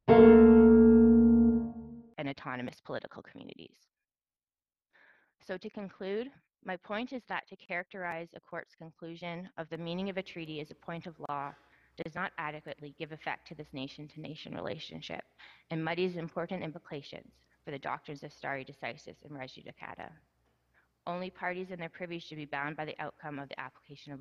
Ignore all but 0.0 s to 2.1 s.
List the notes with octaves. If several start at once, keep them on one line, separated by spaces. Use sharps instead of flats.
D2 A#3 A4 F5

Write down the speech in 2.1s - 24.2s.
and autonomous political communities. So to conclude, my point is that to characterize a court's conclusion of the meaning of a treaty as a point of law does not adequately give effect to this nation-to-nation relationship and muddies important implications for the doctrines of stare decisis and res judicata. Only parties in their privy should be bound by the outcome of the application of